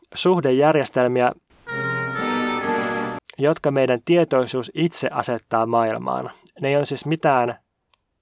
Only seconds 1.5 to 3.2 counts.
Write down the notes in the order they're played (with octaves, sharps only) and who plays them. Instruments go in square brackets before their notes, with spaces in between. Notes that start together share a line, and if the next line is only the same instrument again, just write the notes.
[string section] C3 F3 G#3 C#4 [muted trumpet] A#4
[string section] B2 G3 B3 D#4 G4 [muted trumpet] A4
[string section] B2 G3 A#3 D4 [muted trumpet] G#4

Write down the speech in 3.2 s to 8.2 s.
jotka meidän tietoisuus itse asettaa maailmaan. Ne ei ole siis mitään